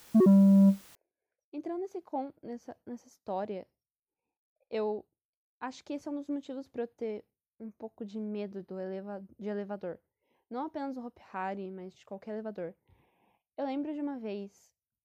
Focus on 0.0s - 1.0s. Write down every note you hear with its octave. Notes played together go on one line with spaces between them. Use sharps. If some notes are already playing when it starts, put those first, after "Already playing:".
A3
F#4
G3